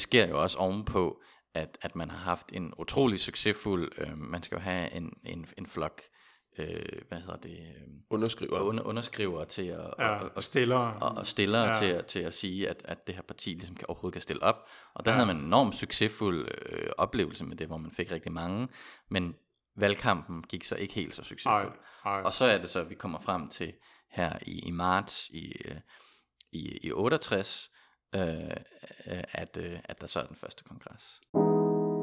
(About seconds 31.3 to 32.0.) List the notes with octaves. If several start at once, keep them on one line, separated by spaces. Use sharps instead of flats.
E3 G#3 B3 D#4